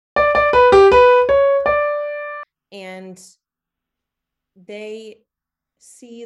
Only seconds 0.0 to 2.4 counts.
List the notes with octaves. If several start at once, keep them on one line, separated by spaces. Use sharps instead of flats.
D5
D5
B4
G4
B4
C#5
D5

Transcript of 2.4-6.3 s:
And they see